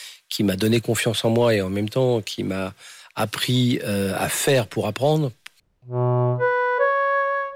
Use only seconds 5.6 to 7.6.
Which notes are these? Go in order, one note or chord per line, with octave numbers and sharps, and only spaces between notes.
B2
B4
C#5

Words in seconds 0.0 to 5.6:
qui m'a donné confiance en moi et en même temps qui m'a appris euh, à faire pour apprendre,